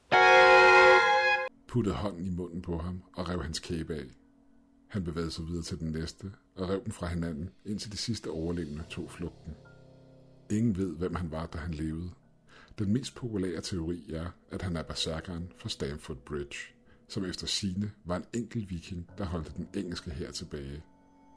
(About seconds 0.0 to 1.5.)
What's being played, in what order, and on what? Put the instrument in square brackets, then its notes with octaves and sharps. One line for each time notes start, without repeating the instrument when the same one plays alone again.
[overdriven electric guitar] F#4 [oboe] A#4 [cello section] C5 [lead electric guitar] G#5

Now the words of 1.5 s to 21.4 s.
puttede hånden i munden på ham og rev hans kæbe af. Han bevægede sig videre til den næste og rev den fra hinanden, indtil de sidste overlevende tog flugten. Ingen ved, hvem han var, da han levede. Den mest populære teori er, at han er berserkeren fra Stamford Bridge, som efter sine var en enkelt viking, der holdte den engelske her tilbage.